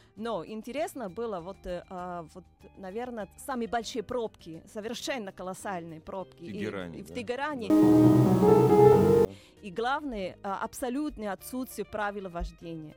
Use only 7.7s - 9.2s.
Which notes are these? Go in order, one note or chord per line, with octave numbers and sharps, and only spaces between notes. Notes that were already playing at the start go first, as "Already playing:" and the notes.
Already playing: G#3 D#4
E1
C2
F#3
G#4
C2 A4
C2 G#4
A4
G1 A#4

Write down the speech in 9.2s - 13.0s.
да. И главное, а, абсолютное отсутствие правил вождения.